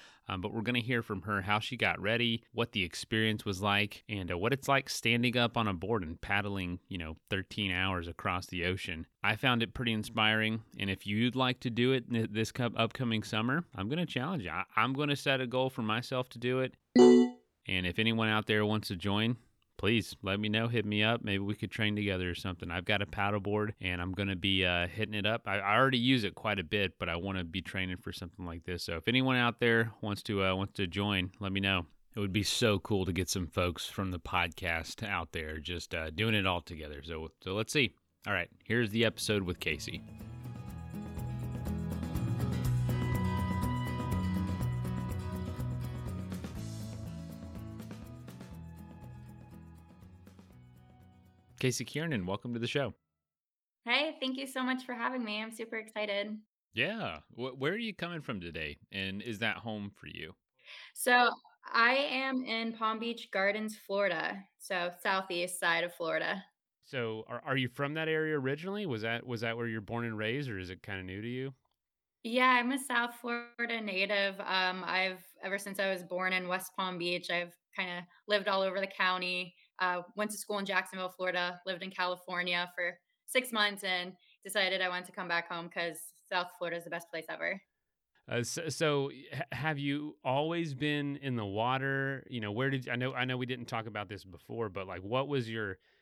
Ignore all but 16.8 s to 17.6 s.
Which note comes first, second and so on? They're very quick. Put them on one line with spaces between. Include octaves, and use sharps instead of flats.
B3 F#4 A4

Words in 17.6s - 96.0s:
And if anyone out there wants to join, please let me know. Hit me up. Maybe we could train together or something. I've got a paddleboard and I'm going to be uh, hitting it up. I, I, already use it quite a bit, but I want to be training for something like this. So if anyone out there wants to uh, wants to join, let me know. It would be so cool to get some folks from the podcast out there just uh, doing it all together. So so let's see. All right, here's the episode with Casey. Casey Kiernan, welcome to the show. Hey, thank you so much for having me. I'm super excited. Yeah. Where are you coming from today? And is that home for you? So, I am in Palm Beach Gardens, Florida. So, southeast side of Florida. So, are, are you from that area originally? Was that was that where you're born and raised or is it kind of new to you? Yeah, I'm a South Florida native. Um, I've ever since I was born in West Palm Beach, I've kind of lived all over the county. Uh, went to school in Jacksonville, Florida, lived in California for six months, and decided I wanted to come back home because South Florida is the best place ever. Uh, so, so, have you always been in the water? You know, where did I know? I know we didn't talk about this before, but like, what was your